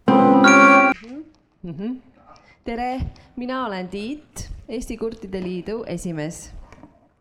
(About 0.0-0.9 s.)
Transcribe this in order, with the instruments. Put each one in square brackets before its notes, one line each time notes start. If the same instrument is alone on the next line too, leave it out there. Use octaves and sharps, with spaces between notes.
[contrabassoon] C#2 [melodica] B3 [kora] C4
[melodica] G4 C#5 [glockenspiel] F6 D7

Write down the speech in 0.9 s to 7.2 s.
Mm -hmm. tere, mina olen Tiit, Eesti Kurtide Liidu esimees.